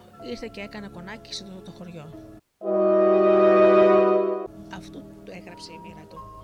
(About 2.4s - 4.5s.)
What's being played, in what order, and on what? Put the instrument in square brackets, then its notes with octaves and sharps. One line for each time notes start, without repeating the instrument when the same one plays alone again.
[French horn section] G3 E4 F#4 G4 B4 D#5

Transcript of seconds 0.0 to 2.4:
ήρθε και έκανε κονάκι σε το, το χωριό.